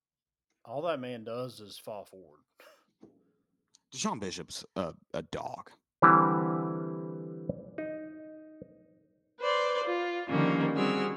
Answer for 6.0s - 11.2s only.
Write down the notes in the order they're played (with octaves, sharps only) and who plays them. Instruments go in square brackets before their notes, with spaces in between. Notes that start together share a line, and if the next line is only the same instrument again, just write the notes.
[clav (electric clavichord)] D3 E3 G3 C4 E4 G4
D#4
[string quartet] B4 C5 D5
F4
D3 D#3 F3 G3 A#3 C#4
G3 C4 F#4 G#4 E6 F6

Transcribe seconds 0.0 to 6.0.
all that man does is fall forward. DeSean Bishop's a, a dog.